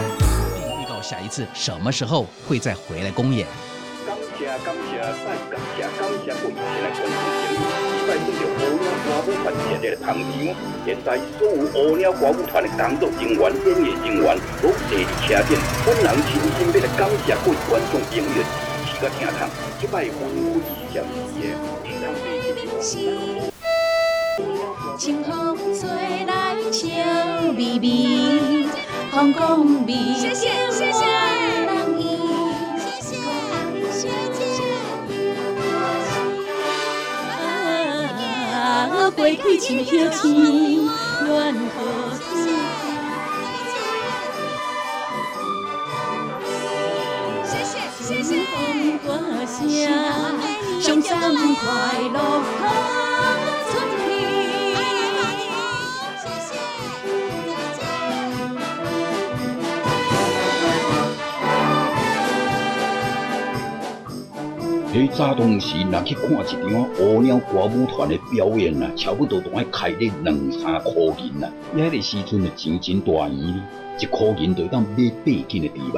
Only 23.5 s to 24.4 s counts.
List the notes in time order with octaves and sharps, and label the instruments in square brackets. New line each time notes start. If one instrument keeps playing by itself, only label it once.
[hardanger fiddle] E5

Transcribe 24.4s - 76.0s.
清风吹来笑眯眯，风光美，谢谢谢谢。我过去深秋天，暖和天。谢谢谢谢。风歌声，上山快乐迄早当时，若去看一场乌鸟歌舞团的表演啊，差不多都爱开咧两三箍银啊。伊迄个时阵啊，钱真大圆，一箍银就当买八斤的猪肉。